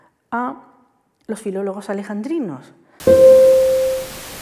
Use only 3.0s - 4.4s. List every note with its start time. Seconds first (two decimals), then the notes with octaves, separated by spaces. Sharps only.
3.07 C5